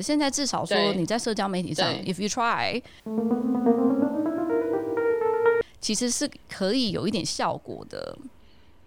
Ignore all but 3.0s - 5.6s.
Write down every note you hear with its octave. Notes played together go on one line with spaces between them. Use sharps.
A3
A#3
B3
C4
B3
A#3
C4
C#4
D4
D#4
E4
F4
A#4
B4
G4
A#4
A4
A4
A#4
A#4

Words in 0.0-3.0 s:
现在至少说你在社交媒体上，if you try，